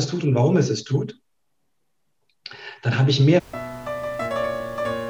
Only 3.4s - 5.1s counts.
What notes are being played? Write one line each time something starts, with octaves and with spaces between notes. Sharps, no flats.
B2 E5
D5
D5
A#2 E5
C#5
D5
C#5
D5
A#2 C#5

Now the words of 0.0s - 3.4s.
es tut und warum es es tut, dann habe ich mehr